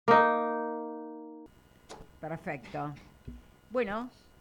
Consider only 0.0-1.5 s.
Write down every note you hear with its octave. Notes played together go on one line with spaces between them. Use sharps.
A#3 D#4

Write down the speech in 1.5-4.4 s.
Perfecto. Bueno,